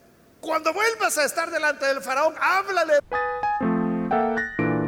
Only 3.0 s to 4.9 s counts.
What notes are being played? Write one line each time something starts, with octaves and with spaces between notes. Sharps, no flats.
B4 G#5 D#6 A6
G#5
F3 A3 C4
A#3 A4 E5 F#5 G5
F#6 A6 A#6
A#2 E3 D4 A4 D7